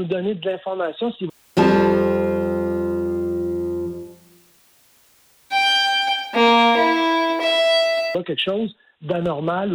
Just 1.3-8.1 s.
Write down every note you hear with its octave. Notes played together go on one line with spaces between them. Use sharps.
F2 F3 G3 A5
G5
A#3
E4
E5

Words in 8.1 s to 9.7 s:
y a quelque chose d'anormal